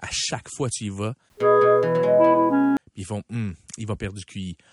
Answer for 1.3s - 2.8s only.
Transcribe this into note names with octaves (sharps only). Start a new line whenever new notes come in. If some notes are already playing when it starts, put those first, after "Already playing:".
B2 G#4
B2
E3
F#3
G#3
B3 E4
E4
C#4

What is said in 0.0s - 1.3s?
À chaque fois, tu y vas,